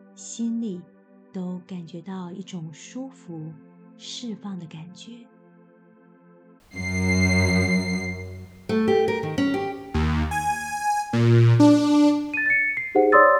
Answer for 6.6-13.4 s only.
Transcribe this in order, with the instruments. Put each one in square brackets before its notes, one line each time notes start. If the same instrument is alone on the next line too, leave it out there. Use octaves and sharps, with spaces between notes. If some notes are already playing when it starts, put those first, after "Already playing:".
[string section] F#2 C7
[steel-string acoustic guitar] A3
G4
A#4
D#3
C#4
G4
[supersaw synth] D#2
G#5
A#2
D4
[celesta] A6 D#7
A6 C#7
C7
D#4 G4 G#4 C5 F#5
C#5 D5 C6 D#6 E6 A6